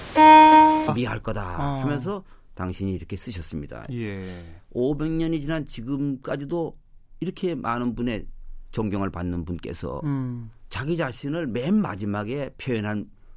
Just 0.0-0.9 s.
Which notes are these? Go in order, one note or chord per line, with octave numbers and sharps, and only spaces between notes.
D#4